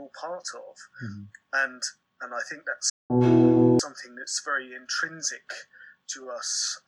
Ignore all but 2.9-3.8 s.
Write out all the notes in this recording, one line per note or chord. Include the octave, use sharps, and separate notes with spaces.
B2
E4
B3
B2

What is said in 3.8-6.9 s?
something that's very intrinsic to us